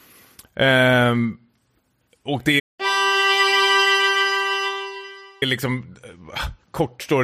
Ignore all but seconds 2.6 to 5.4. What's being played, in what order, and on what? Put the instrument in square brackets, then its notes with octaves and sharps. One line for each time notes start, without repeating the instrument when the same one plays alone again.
[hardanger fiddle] G4 B5